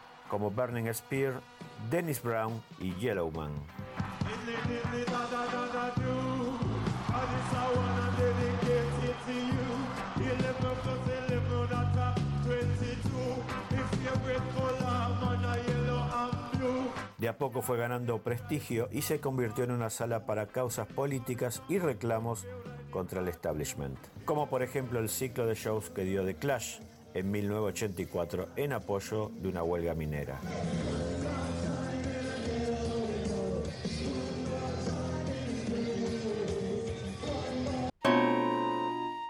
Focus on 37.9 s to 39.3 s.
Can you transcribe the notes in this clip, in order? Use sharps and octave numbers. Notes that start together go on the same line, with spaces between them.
B2 A3 C4 D4 F4 C#5 A#5 B5